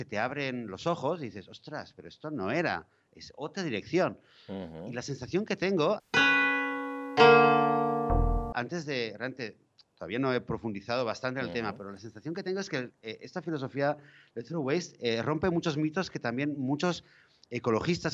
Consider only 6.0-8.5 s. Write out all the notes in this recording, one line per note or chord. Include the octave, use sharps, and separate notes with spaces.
C#4 B4
D3 A#3
E1